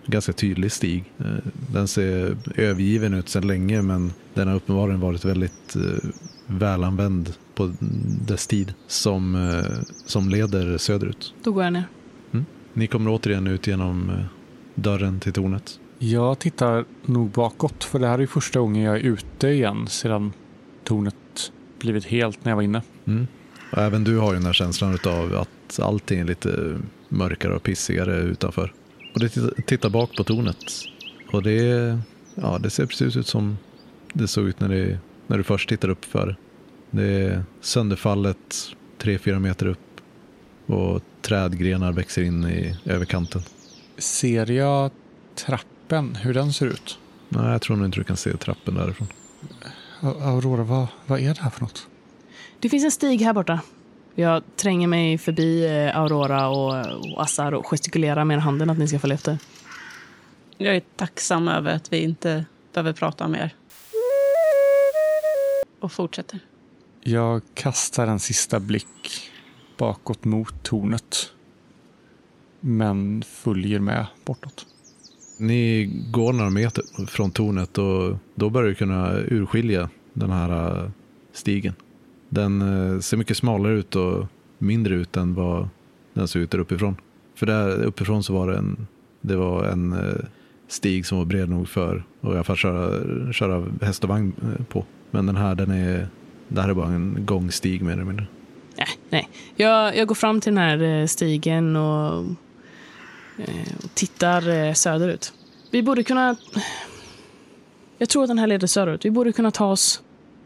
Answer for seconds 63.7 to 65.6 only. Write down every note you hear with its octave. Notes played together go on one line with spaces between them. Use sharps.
A4
B4
C#5
E5
D#5
C#5
D#5
D#5
C#5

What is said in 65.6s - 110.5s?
och fortsätter. Jag kastar en sista blick bakåt mot tornet. Men följer med bortåt. Ni går några meter från tornet och då börjar du kunna urskilja den här eh, stigen. Den eh, ser mycket smalare ut och mindre ut än vad den ser ut där uppifrån. För där uppifrån så var det en, det var en eh, stig som var bred nog för att i alla fall köra, köra häst och vagn på. Men den här, den är, det här är bara en gångstig mer eller mindre. Nej, nej. Jag, jag går fram till den här stigen och, och tittar eh, söderut. Vi borde kunna... Jag tror att den här leder söderut. Vi borde kunna ta oss...